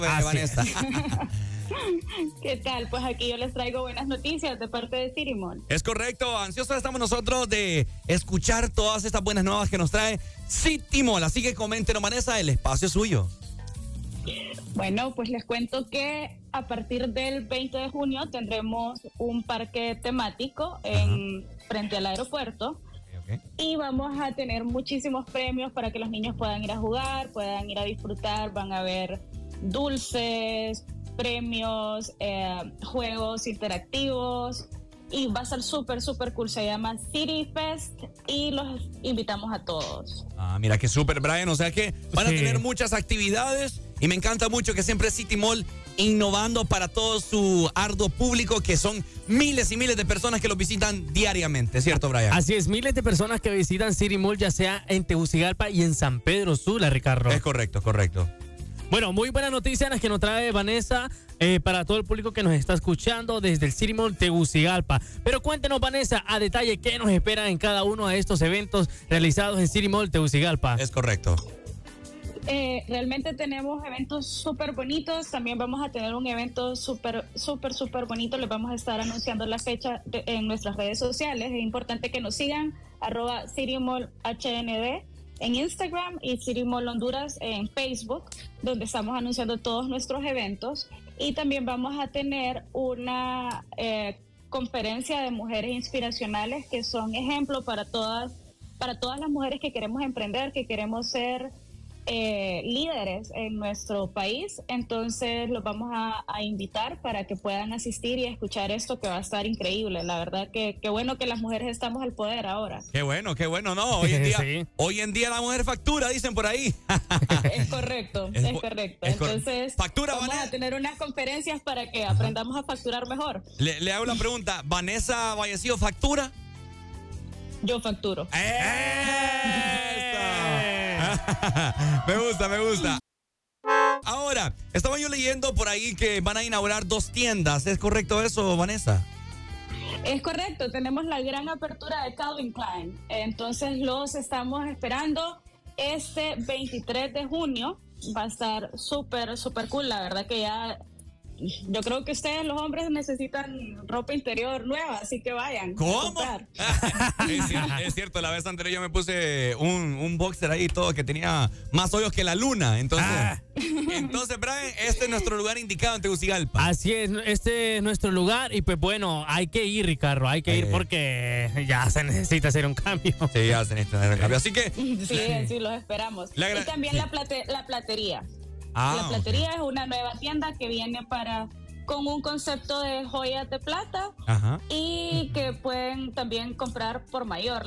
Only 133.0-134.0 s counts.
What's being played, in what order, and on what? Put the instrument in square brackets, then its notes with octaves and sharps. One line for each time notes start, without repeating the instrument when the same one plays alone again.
[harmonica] C#4 C5 [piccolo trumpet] A4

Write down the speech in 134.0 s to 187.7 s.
Ahora, estaba yo leyendo por ahí que van a inaugurar dos tiendas. ¿Es correcto eso, Vanessa? Es correcto, tenemos la gran apertura de Calvin Klein. Entonces los estamos esperando este 23 de junio. Va a estar súper, súper cool. La verdad que ya, yo creo que ustedes los hombres necesitan ropa interior nueva, así que vayan. ¿Cómo? es, cierto, es cierto, la vez anterior yo me puse un, un boxer ahí todo que tenía más hoyos que la luna. Entonces, entonces Brian, este es nuestro lugar indicado en Tegucigalpa. Así es, este es nuestro lugar y pues bueno, hay que ir, Ricardo, hay que ir porque ya se necesita hacer un cambio. Sí, ya se necesita hacer un cambio. Así que... Sí, sí, los esperamos. Y también la, plate- la platería. Ah, la platería es una nueva tienda que viene para con un concepto de joyas de plata Ajá. y que pueden también comprar por mayor.